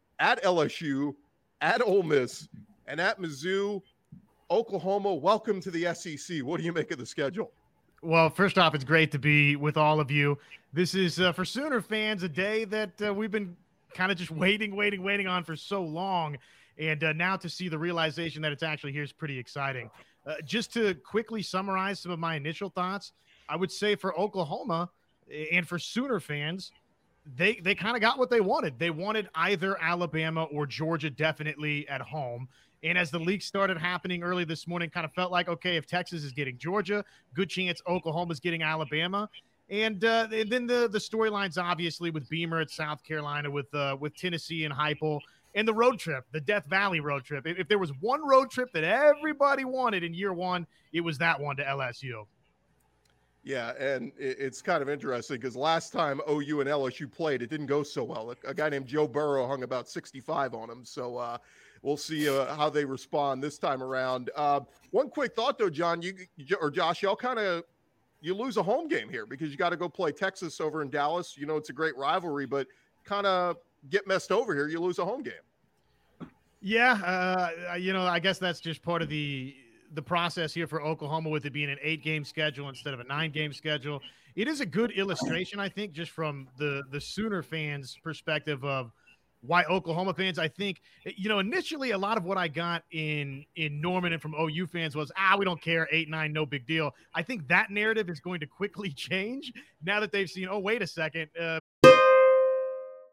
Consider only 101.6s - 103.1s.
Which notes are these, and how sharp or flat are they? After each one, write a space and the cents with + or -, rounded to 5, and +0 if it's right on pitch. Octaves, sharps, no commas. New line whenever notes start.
C5 +0 D#5 -20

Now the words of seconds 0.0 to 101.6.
at LSU, at Ole Miss, and at Mizzou. Oklahoma, welcome to the SEC. What do you make of the schedule? Well, first off, it's great to be with all of you. This is uh, for Sooner fans a day that uh, we've been kind of just waiting, waiting, waiting on for so long. And uh, now to see the realization that it's actually here is pretty exciting. Uh, just to quickly summarize some of my initial thoughts, I would say for Oklahoma and for Sooner fans, they they kind of got what they wanted. They wanted either Alabama or Georgia definitely at home. And as the leak started happening early this morning, kind of felt like okay, if Texas is getting Georgia, good chance Oklahoma's getting Alabama. And, uh, and then the the storylines obviously with Beamer at South Carolina, with uh, with Tennessee and Heupel and the road trip, the Death Valley road trip. If, if, there was one road trip that everybody wanted in year one, it was that one to LSU. Yeah, and it's kind of interesting because last time OU and LSU played, it didn't go so well. A guy named Joe Burrow hung about 65 on him. So uh, we'll see uh, how they respond this time around. Uh, one quick thought, though, John, you or Josh, y'all kind of you lose a home game here because you got to go play Texas over in Dallas. You know, it's a great rivalry, but kind of get messed over here, you lose a home game. Yeah, uh, you know, I guess that's just part of the the process here for Oklahoma with it being an eight game schedule instead of a nine game schedule. It is a good illustration, I think, just from the the Sooner fans' perspective of why Oklahoma fans, I think, you know, initially a lot of what I got in in Norman and from OU fans was, ah, we don't care, eight nine, no big deal. I think that narrative is going to quickly change now that they've seen, oh, wait a second, uh,